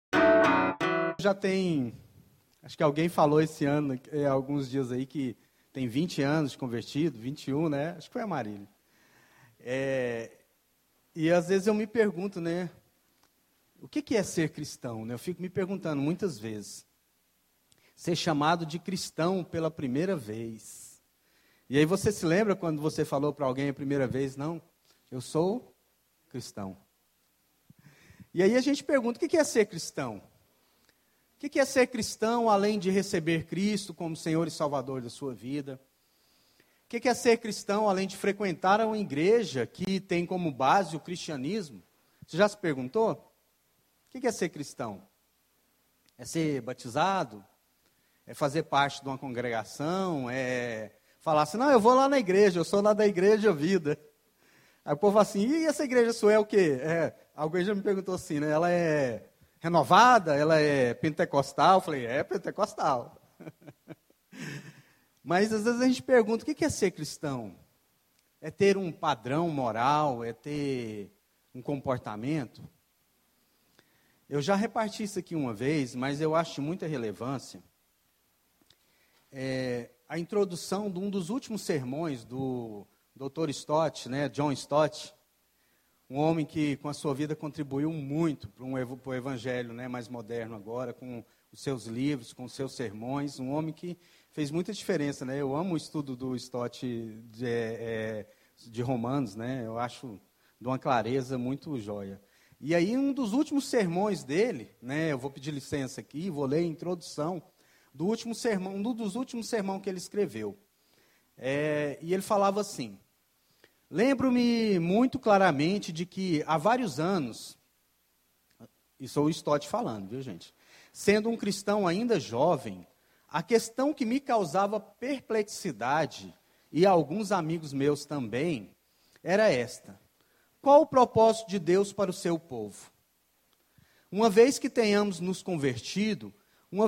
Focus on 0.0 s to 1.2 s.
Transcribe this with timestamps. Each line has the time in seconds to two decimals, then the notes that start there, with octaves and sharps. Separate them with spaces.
0.13 G2 F#3 A3 D#4 E4
0.44 F#2 B2 F#3 C#4 D4 E4
0.81 E3 F#3